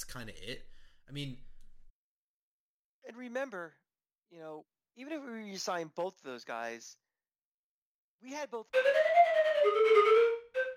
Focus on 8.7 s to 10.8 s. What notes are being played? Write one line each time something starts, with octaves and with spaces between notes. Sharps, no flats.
C5
C#5
D#5
E5
F5
E5
D#5
D#5
D5
G#4
A4
A4
G#4
A4
A#4
C5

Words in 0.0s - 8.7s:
kind of it. I mean, And remember, you know, even if we resign both of those guys, we had both